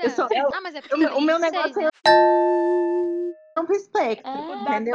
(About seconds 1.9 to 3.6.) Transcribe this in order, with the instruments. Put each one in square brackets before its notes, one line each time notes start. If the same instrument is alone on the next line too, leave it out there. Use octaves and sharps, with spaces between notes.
[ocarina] F4 [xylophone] D#5 G6 A6 [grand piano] A5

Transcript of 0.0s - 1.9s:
Eu sou- eu- ah, mas é O porque meu, o meu 26, negócio é né?